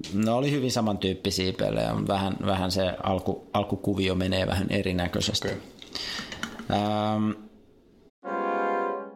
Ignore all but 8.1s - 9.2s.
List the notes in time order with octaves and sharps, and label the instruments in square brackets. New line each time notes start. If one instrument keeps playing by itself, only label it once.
[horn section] G3 G#3 B3 C#4 F4 C5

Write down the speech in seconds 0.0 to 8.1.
no oli hyvin samantyyppisiä pelejä, mutta vähän, vähän se alku, alkukuvio menee vähän erinäköisesti. Okay. Ähm,